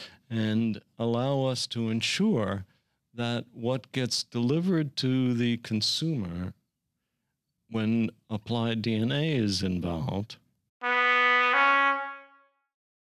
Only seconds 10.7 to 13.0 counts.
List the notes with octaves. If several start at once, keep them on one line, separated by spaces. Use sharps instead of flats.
B3
C#4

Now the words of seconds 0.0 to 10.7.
and allow us to ensure that what gets delivered to the consumer when applied DNA is involved